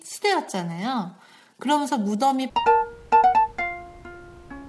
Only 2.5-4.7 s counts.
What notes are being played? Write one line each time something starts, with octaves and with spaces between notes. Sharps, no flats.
A#5
A#4 A5
A#4 A5
F#5
A5
F4 F5
F4
C#4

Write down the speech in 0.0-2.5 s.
시대였잖아요. 그러면서 무덤이